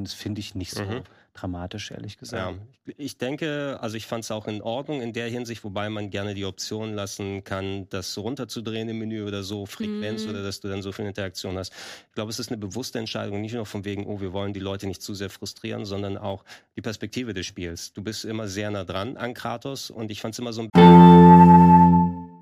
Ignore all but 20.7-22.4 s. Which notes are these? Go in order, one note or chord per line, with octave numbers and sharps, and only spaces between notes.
F2 A4 A5